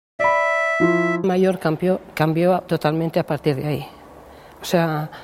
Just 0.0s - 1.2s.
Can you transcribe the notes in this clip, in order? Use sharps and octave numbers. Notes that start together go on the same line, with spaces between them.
D5 E5 B5
F3 E4 F4